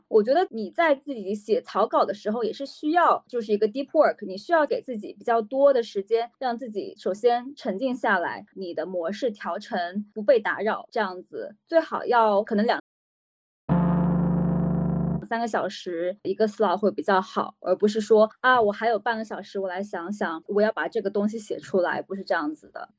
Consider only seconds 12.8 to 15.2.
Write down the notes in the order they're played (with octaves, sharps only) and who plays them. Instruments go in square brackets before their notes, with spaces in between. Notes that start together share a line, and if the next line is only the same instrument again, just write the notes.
[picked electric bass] D2 F3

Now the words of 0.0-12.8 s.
我觉得你在自己写草稿的时候，也是需要就是一个 deep work，你需要给自己比较多的时间，让自己首先沉静下来，你的模式调成 不被打扰，这样子最好要可能两。